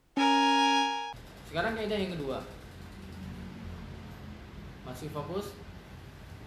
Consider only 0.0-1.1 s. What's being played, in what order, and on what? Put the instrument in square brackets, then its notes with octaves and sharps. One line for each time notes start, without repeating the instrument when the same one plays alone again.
[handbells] C#4 [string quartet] A#4 [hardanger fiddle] G#5